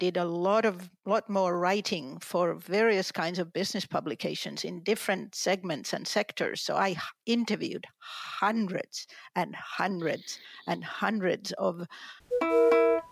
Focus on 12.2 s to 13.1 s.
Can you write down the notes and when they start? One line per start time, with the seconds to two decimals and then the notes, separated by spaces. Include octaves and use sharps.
12.31 B4
12.41 E4
12.51 A#4
12.72 E4